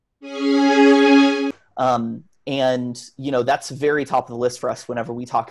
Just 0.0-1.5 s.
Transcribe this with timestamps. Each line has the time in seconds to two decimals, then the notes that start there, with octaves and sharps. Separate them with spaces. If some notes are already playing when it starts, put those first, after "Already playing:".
0.20 C#4 G#4 G#5